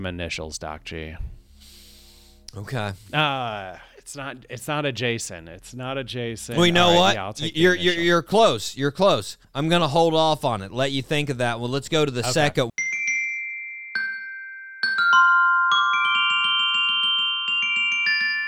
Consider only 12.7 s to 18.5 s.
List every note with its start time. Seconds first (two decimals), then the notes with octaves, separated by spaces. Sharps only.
12.78 C7
12.93 D7
13.08 C7
13.95 G6
14.83 G6
14.98 F6
15.13 C6
15.72 D6
15.93 D7
16.05 G7
16.15 F7
16.30 F7
16.44 G7
16.59 F7
16.74 F7
16.89 G7
17.03 G7
17.19 F7
17.48 F7
17.62 D7
17.76 F7
17.92 D7
18.06 A6
18.21 A6